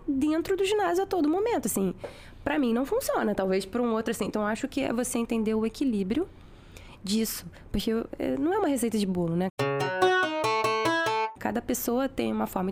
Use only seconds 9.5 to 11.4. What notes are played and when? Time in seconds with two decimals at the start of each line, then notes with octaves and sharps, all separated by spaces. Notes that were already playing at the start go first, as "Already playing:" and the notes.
9.59 C#3
9.80 F#3
10.02 F#4
10.23 D#4
10.44 A3
10.64 A3
10.85 E4
11.06 A3